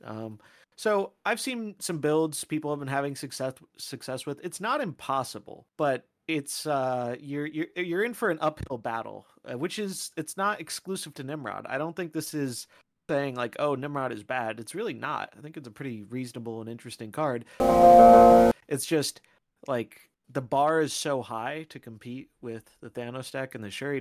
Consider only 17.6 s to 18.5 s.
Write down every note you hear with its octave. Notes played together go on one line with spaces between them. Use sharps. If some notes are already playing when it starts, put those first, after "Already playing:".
Already playing: A#2 C4
F3
F3
A#2
A#2
F3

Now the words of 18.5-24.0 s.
It's just like the bar is so high to compete with the Thanos deck and the Shuri